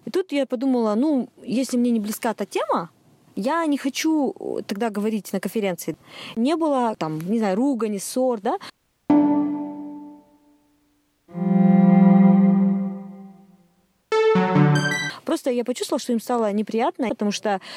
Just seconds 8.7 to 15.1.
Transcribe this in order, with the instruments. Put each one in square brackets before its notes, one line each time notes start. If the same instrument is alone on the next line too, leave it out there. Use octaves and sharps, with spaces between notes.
[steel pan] D4
[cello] F3 G3
[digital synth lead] A4
F#3
D3
G6
B6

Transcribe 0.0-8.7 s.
И тут я подумала, ну, если мне не близка эта тема, я не хочу э, тогда говорить на конференции. Не было там, не знаю, ругани, ссор, да.